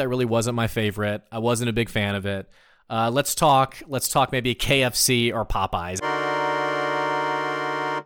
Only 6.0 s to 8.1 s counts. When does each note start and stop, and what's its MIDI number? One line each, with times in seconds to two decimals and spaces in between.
6.02 7.98 50
6.02 7.98 63
6.02 7.98 66
6.02 7.98 70
6.02 7.98 74
6.02 7.98 84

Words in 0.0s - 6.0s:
That really wasn't my favorite. I wasn't a big fan of it." Uh, let's talk. Let's talk maybe KFC or Popeyes.